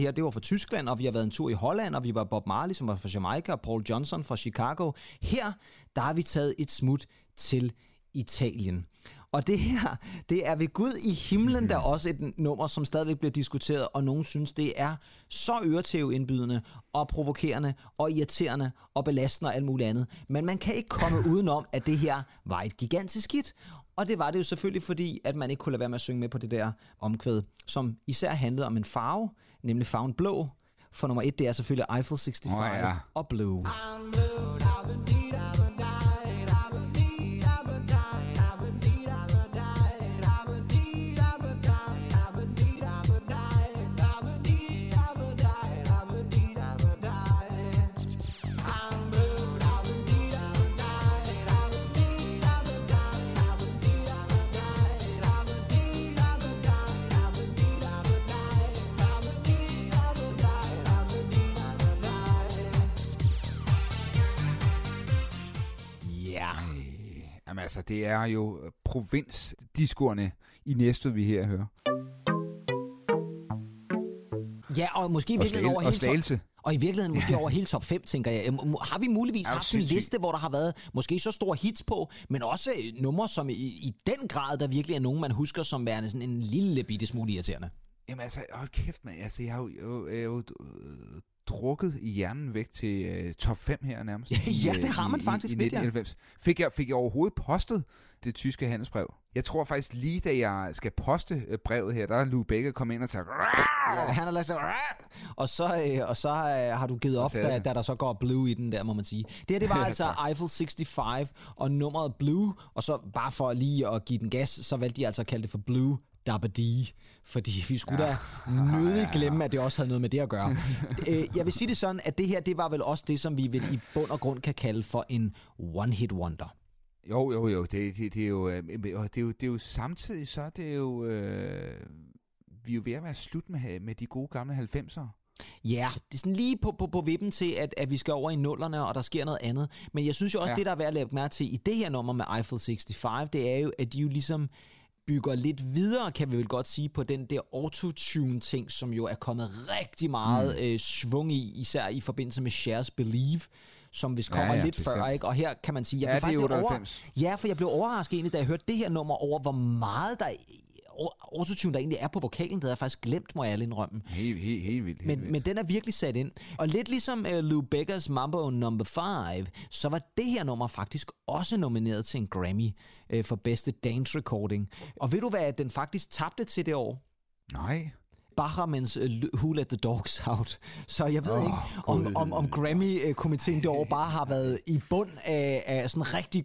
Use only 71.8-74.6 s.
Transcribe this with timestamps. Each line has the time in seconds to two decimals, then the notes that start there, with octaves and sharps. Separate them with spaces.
71.86 C3 D5
72.27 E3 G#3 C5
72.68 C3 B4
73.09 E3 G#3 A#4
73.50 A2
73.90 F#3 A3
74.32 A2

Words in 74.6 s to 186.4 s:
Ja, og måske Og Slagel- over og hele Slagelse. top, og i virkeligheden måske over hele top 5, tænker jeg. Øhm, Har vi muligvis haft en sindssyg? liste, hvor der har været måske så store hits på, men også øh, numre, som i, i den grad, der virkelig er nogen, man husker som værende sådan en lille bitte smule irriterende. Jamen altså, hold kæft, man. Altså, jeg har jo, jeg, jeg jo øh, drukket i hjernen væk til øh, top 5 her nærmest. Ja, det øh, har man i, faktisk i, i lidt, ja. 1991. Fik jeg, fik jeg overhovedet postet det tyske handelsbrev? Jeg tror faktisk lige, da jeg skal poste øh, brevet her, der er Lou Becker kommet ind og tager... Ja, han har lagt sig, og så, øh, og så øh, har du givet op, da, da der så går Blue i den der, må man sige. Det her, det var altså. Eiffel 65 og nummeret Blue, og så bare for lige at give den gas, så valgte de altså at kalde det for Blue Dabba Dee, fordi vi skulle da nødig glemme, at det også havde noget med det at gøre. Jeg vil sige det sådan, at det her, det var vel også det, som vi vel i bund og grund kan kalde for en one-hit wonder. Jo, jo, jo. Det, det, det, er jo, øh, og det, er jo, det er jo samtidig så, det er jo... Øh, vi er jo ved at være slut med, med de gode gamle 90'ere. Ja, det er sådan lige på, på, på vippen til, at, at vi skal over i nullerne, og der sker noget andet. Men jeg synes jo også, ja. det der er værd at lægge mærke til i det her nummer med Eiffel 65, det er jo, at de jo ligesom bygger lidt videre, kan vi vel godt sige, på den der autotune-ting, som jo er kommet rigtig meget mm. øh, svung i, især i forbindelse med Cher's Believe, som hvis kommer Ja, ja, lidt bestemt. før, ikke? Og her kan man sige, jeg Ja, blev faktisk lidt 98. over... Ja, for jeg blev overrasket egentlig, da jeg hørte det her nummer over, hvor meget der autotune der egentlig er på vokalen, det havde jeg faktisk glemt, må jeg ærligt indrømme. Helt, helt, helt vildt. Helt Men, vildt. men den er virkelig sat ind. Og lidt ligesom uh, Lou Beckers Mambo Number 5, så var det her nummer faktisk også nomineret til en Grammy uh, for bedste dance recording. Og ved du hvad, den faktisk tabte til det år? Nej. Bahamens uh, Who Let the Dogs Out. Så jeg ved oh, ikke, om, om, om Grammy-komiteen det år bare har været i bund af, af sådan rigtig